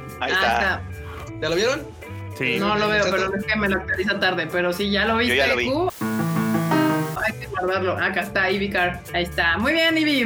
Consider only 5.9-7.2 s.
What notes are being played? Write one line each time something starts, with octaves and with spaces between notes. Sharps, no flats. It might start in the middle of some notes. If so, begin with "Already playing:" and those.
A2
E3
A2
E3
C3 D#4
D#3